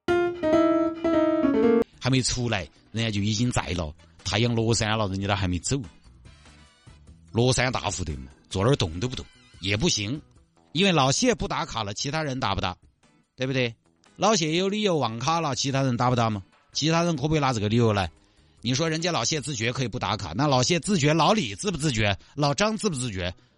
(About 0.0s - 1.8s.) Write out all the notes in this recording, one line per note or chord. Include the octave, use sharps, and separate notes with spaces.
F4
D#4
E4
E4
D#4
C#4
A3
A#3